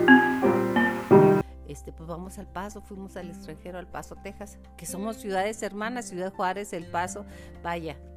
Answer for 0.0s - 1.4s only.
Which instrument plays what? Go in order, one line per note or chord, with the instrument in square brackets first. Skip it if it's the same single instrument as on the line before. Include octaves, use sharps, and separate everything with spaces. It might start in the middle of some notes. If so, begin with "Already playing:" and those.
Already playing: [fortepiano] A#2 F3 D#4 G4
[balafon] C4
[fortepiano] A#2 G3 C4 G4
[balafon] A#3
[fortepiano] F2 C3 D#3 G3 D#4